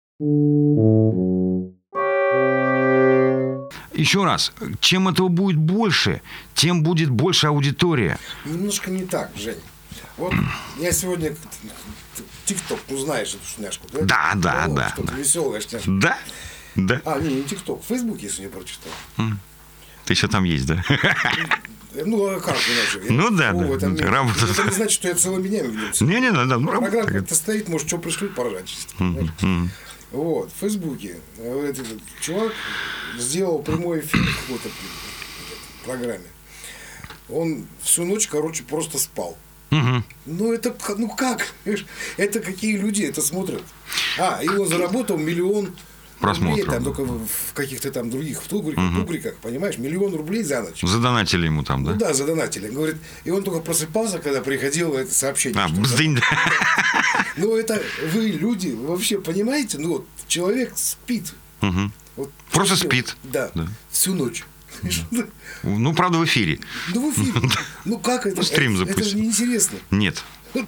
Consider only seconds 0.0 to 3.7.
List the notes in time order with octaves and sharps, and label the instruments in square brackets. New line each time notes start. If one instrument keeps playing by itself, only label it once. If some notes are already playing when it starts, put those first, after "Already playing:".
[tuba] D3
A2
F#2
[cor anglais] G4 [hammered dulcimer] C#5 F5
[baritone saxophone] C3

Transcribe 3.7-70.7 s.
еще раз, чем этого будет больше, тем будет больше аудитория. Немножко не так, Жень. Вот я сегодня ТикТок, ну знаешь эту шняшку, да? Да, да, ну, да. Что-то да. веселая шняшка. Да, да. А, не, не ТикТок, Фейсбук, если не прочитал. Ты еще там есть, да? Ну, а как иначе? Ну да, да. Это, работа. это не значит, что я целыми днями веду. Не, не, да, ну, Программа как-то стоит, может, что пришлют, поржать. Вот, в Фейсбуке. Этот, этот чувак сделал прямой эфир в какой-то программе. Он всю ночь, короче, просто спал. Угу. Ну, это, ну как? Это какие люди это смотрят? А, и он заработал миллион просмотров. Рублей, там только в каких-то там других тугриках, угу. тугриках, понимаешь, миллион рублей за ночь. Задонатили ему там, да? Ну да, задонатили. Говорит, и он только просыпался, когда приходило это сообщение. А, бздынь. Ну, это вы, люди, вообще понимаете? Ну, вот человек спит. Угу. Вот, Просто спит. Да, да, всю ночь. Ну, правда, в эфире. Ну, в эфире. Ну, как это? Стрим запустить. Это же неинтересно. Нет.